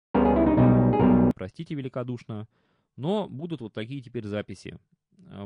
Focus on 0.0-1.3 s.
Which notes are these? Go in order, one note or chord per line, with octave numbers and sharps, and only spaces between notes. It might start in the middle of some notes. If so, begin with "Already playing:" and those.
C#2 C#3 G3 B3 A#4
G#4
E4
D#4
B1 B2 G3 D#4
G#4
B1 B2 G3 A#4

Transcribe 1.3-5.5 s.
простите великодушно, но будут вот такие теперь записи. А,